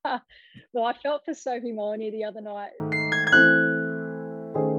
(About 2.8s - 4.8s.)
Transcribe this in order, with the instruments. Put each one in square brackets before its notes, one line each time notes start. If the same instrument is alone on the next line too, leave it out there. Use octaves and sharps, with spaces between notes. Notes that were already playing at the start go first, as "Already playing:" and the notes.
Already playing: [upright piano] G#2 D#3 A3
[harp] C7
G#6
G#6
[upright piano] E3 A3 C4 E4 [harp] F#6
[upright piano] D#3 A3 C#4 G#4 C5